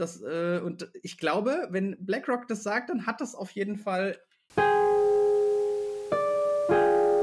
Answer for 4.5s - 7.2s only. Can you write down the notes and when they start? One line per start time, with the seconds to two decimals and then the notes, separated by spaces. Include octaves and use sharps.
4.57 G#4 C5 G5
6.12 D5
6.69 F4 G#4 G5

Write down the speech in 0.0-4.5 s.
Das, äh, und ich glaube, wenn BlackRock das sagt, dann hat das auf jeden Fall